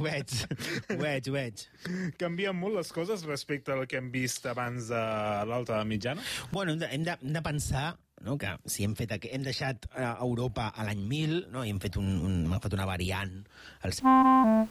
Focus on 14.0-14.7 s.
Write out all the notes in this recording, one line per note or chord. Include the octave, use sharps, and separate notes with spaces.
C4
C4
A3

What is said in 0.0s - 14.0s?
veig, ho veig, ho veig. Canvien molt les coses respecte al que hem vist abans de l'alta edat mitjana? Bueno, hem de, hem de, hem de pensar no, que si hem, fet, hem deixat eh, Europa a l'any 1000, no, i hem fet, un, un, hem fet una variant als